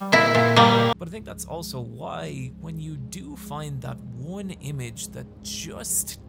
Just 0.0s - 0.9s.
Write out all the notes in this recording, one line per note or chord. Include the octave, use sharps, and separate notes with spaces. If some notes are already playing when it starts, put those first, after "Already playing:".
Already playing: G3
A#2 E4
A#2
G3 A#3